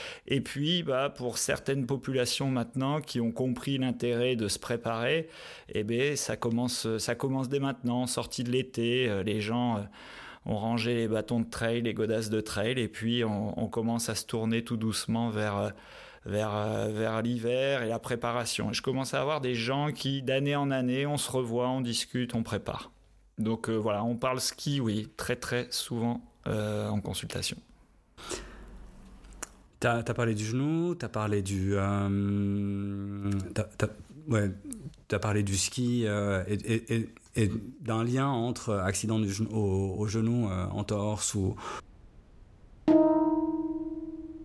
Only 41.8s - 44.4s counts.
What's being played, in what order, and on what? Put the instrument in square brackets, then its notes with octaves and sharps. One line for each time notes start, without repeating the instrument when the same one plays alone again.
[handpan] D#4 E4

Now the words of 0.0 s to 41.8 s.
et puis bah, pour certaines populations maintenant qui ont compris l'intérêt de se préparer, eh bien, ça, commence, ça commence dès maintenant, sortie de l'été, euh, les gens... Euh, ont rangé les bâtons de trail, les godasses de trail, et puis on, commence à se tourner tout doucement vers, euh, vers, vers l'hiver et la préparation. Et je commence à avoir des gens qui, d'année en année, on se revoit, on discute, on prépare. Donc euh, voilà, on parle ski, oui, très très souvent euh, en consultation. Tu as, parlé du genou, tu as parlé du. Euh, parlé du ski et d'un lien entre accident au, genou, euh, entorse ou,